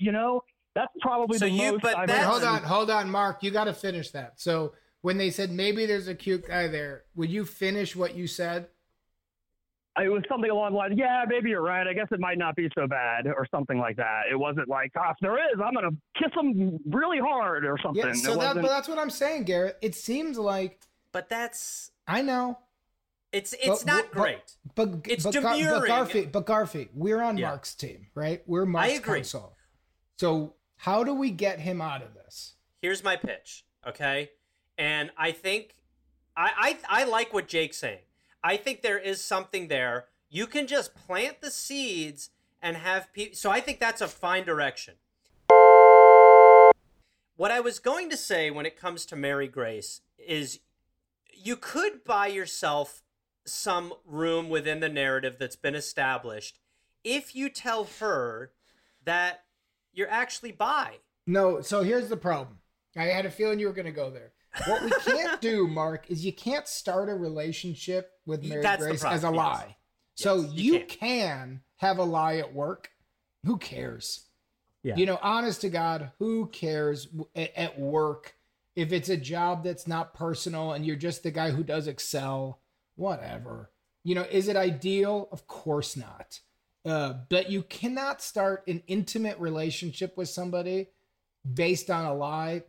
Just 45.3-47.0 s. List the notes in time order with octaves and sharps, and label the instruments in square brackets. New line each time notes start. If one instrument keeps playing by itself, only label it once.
[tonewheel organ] A4 C5 F5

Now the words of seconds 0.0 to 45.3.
You know, that's probably So the you- most. but I've that's- Hold on, hold on, Mark. You got to finish that. So when they said maybe there's a cute guy there, would you finish what you said? It was something along the lines. Yeah, maybe you're right. I guess it might not be so bad, or something like that. It wasn't like, oh, if there is, I'm gonna kiss him really hard, or something. Yeah. So that, but that's what I'm saying, Garrett. It seems like But that's I know. It's it's but- not but- great. But It's but, Gar- but demurring. Garfi, but Garfi, we're on Yeah. Mark's team, right? We're Mark's agree. counsel. So how do we get him out of this? Here's my pitch, okay? And I think I I, I like what Jake's saying. I think there is something there. You can just plant the seeds and have people. So I think that's a fine direction.